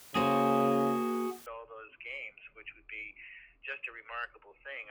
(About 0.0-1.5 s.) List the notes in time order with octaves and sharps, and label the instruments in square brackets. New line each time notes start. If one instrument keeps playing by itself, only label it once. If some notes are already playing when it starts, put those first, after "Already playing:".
[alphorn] C#3 [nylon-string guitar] A#3 C5 [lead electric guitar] F#4 G#4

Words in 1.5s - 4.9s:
all those games, which would be just a remarkable thing.